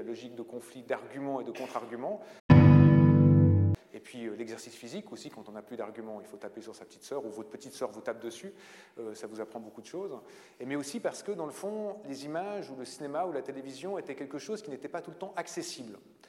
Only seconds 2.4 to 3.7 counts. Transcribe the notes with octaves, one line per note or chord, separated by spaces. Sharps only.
G2 D3 E3 B3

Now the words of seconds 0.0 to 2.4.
logique de conflit d'arguments et de contre-arguments,